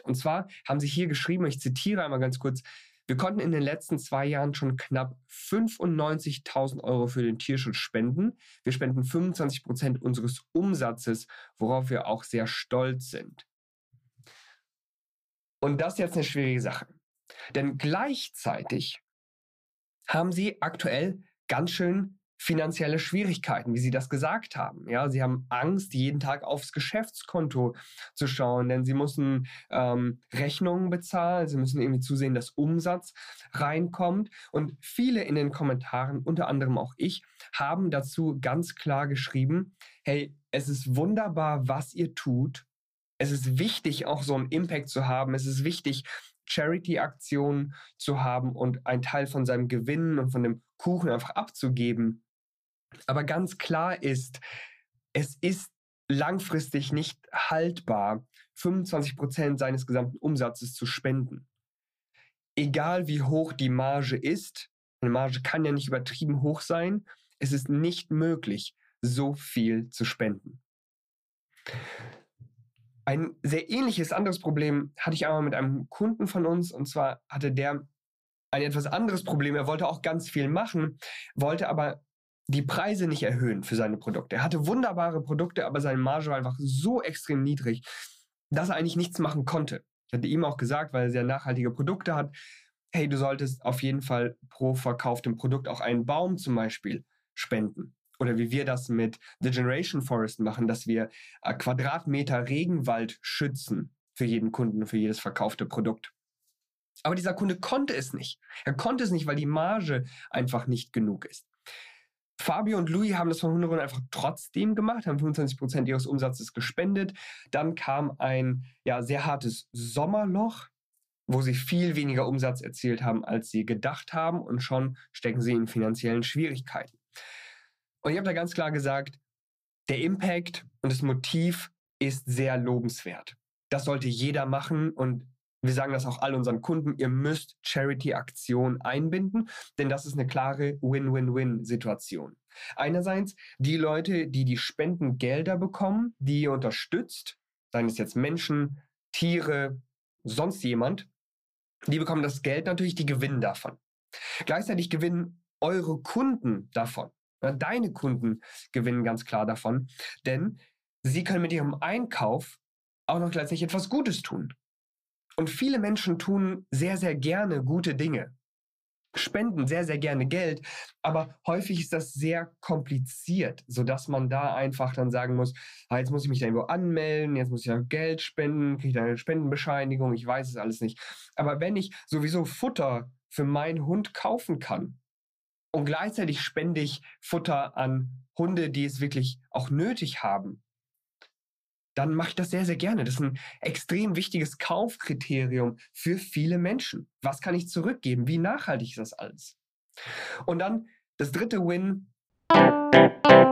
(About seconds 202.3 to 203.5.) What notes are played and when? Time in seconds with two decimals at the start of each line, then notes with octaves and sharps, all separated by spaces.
202.50 E4
202.54 C3 E3 G3 D4
202.93 C3 E3 G3
203.25 D4
203.29 C3 E3 G3 C4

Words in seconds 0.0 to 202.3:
Und zwar haben sie hier geschrieben, ich zitiere einmal ganz kurz, wir konnten in den letzten zwei Jahren schon knapp 95.000 Euro für den Tierschutz spenden. Wir spenden 25 Prozent unseres Umsatzes, worauf wir auch sehr stolz sind. Und das ist jetzt eine schwierige Sache. Denn gleichzeitig haben sie aktuell ganz schön finanzielle Schwierigkeiten, wie Sie das gesagt haben. Ja, Sie haben Angst, jeden Tag aufs Geschäftskonto zu schauen, denn Sie müssen ähm, Rechnungen bezahlen, Sie müssen irgendwie zusehen, dass Umsatz reinkommt. Und viele in den Kommentaren, unter anderem auch ich, haben dazu ganz klar geschrieben, hey, es ist wunderbar, was ihr tut. Es ist wichtig, auch so einen Impact zu haben. Es ist wichtig, Charity-Aktionen zu haben und einen Teil von seinem Gewinn und von dem Kuchen einfach abzugeben. Aber ganz klar ist, es ist langfristig nicht haltbar, 25 Prozent seines gesamten Umsatzes zu spenden. Egal wie hoch die Marge ist, eine Marge kann ja nicht übertrieben hoch sein, es ist nicht möglich, so viel zu spenden. Ein sehr ähnliches anderes Problem hatte ich einmal mit einem Kunden von uns und zwar hatte der ein etwas anderes Problem. Er wollte auch ganz viel machen, wollte aber die Preise nicht erhöhen für seine Produkte. Er hatte wunderbare Produkte, aber seine Marge war einfach so extrem niedrig, dass er eigentlich nichts machen konnte. Ich hatte ihm auch gesagt, weil er sehr nachhaltige Produkte hat, hey, du solltest auf jeden Fall pro verkauftem Produkt auch einen Baum zum Beispiel spenden. Oder wie wir das mit The Generation Forest machen, dass wir äh, Quadratmeter Regenwald schützen für jeden Kunden, für jedes verkaufte Produkt. Aber dieser Kunde konnte es nicht. Er konnte es nicht, weil die Marge einfach nicht genug ist. Fabio und Louis haben das von Hunderun einfach trotzdem gemacht, haben 25 Prozent ihres Umsatzes gespendet. Dann kam ein ja, sehr hartes Sommerloch, wo sie viel weniger Umsatz erzielt haben, als sie gedacht haben und schon stecken sie in finanziellen Schwierigkeiten. Und ich habe da ganz klar gesagt, der Impact und das Motiv ist sehr lobenswert. Das sollte jeder machen und wir sagen das auch all unseren Kunden, ihr müsst Charity-Aktionen einbinden, denn das ist eine klare Win-Win-Win-Situation. Einerseits die Leute, die die Spendengelder bekommen, die ihr unterstützt, seien es jetzt Menschen, Tiere, sonst jemand, die bekommen das Geld natürlich, die gewinnen davon. Gleichzeitig gewinnen eure Kunden davon. Deine Kunden gewinnen ganz klar davon, denn sie können mit ihrem Einkauf auch noch gleichzeitig etwas Gutes tun. Und viele Menschen tun sehr, sehr gerne gute Dinge, spenden sehr, sehr gerne Geld, aber häufig ist das sehr kompliziert, sodass man da einfach dann sagen muss, ah, jetzt muss ich mich da irgendwo anmelden, jetzt muss ich ja Geld spenden, kriege ich da eine Spendenbescheinigung, ich weiß es alles nicht. Aber wenn ich sowieso Futter für meinen Hund kaufen kann und gleichzeitig spende ich Futter an Hunde, die es wirklich auch nötig haben, dann mache ich das sehr, sehr gerne. Das ist ein extrem wichtiges Kaufkriterium für viele Menschen. Was kann ich zurückgeben? Wie nachhaltig ist das alles? Und dann das dritte Win